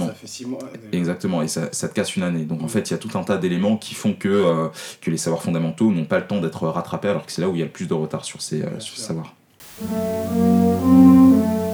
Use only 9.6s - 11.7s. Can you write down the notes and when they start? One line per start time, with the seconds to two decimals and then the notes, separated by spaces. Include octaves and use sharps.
9.79 F#2 A3
10.32 A#3
10.83 C4
11.36 A3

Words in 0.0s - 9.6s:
ans, ça fait six mois. Exactement, et ça, ça te casse une année. Donc en Mhm. fait, il y a tout un tas d'éléments qui font que, que les savoirs fondamentaux n'ont pas le temps d'être rattrapés, alors que c'est là où il y a le plus de retard sur ces, sur ces savoirs.